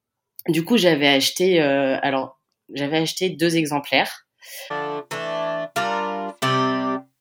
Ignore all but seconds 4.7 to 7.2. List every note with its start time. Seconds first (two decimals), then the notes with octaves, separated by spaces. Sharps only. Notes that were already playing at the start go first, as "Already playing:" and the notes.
Already playing: D3 F3 A3 D4
5.11 E3 A3 D4
5.76 G3 D4 F4 A#4
6.42 C3 G3 C4 G4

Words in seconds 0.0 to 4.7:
Du coup, j'avais acheté, euh, alors, j'avais acheté deux exemplaires,